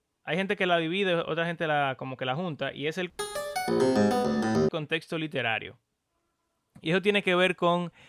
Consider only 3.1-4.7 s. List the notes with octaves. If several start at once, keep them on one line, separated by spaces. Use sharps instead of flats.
G#4
D5
F#5
A#1
C3
G#2
B3
D2
A2
D#2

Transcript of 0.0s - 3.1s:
hay gente que la divide, otra gente la como que la junta, y es el